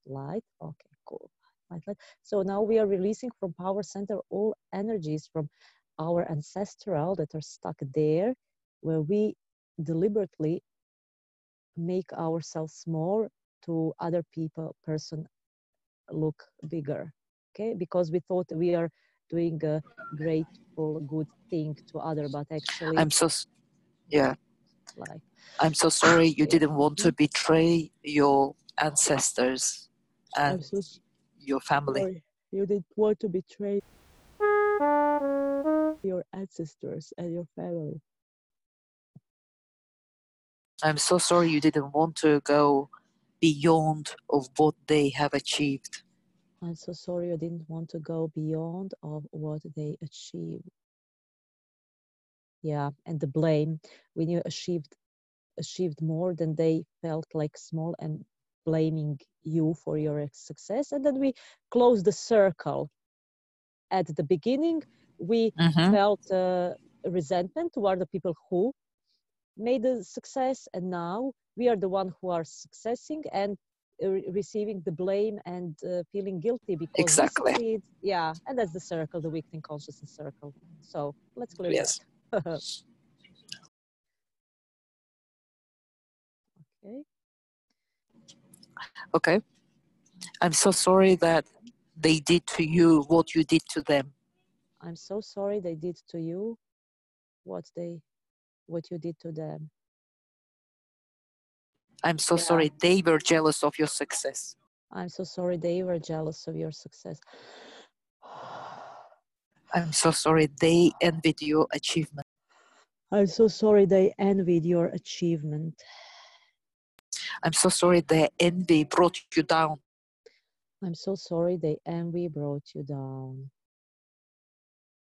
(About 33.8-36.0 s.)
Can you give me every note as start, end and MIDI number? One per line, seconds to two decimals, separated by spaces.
34.41 34.77 68
34.80 35.18 62
35.20 35.61 61
35.64 35.89 63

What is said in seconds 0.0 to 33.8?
Light. Okay, cool. Light, light. So now we are releasing from power center all energies from our ancestral that are stuck there where we deliberately make ourselves small to other people person look bigger okay because we thought we are doing a grateful good thing to other but actually I'm so yeah. like I'm so sorry you didn't want to mm-hmm. betray your ancestors and so your family. sorry you didn't want to betray